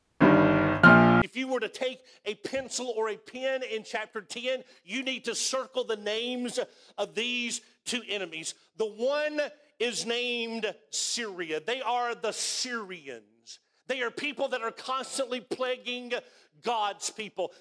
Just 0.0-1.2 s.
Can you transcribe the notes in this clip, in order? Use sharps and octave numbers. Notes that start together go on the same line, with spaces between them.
G1 G2 D#3 G3
A#1 A#2 F3 F6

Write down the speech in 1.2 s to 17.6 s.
If you were to take a pencil or a pen in chapter 10, you need to circle the names of these two enemies. The one is named Syria. They are the Syrians. They are people that are constantly plaguing God's people.